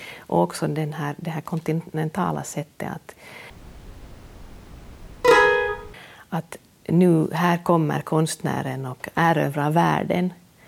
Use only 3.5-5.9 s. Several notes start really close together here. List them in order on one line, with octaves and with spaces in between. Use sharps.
B4 A#4 G#4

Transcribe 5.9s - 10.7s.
att nu här kommer konstnären och erövrar världen.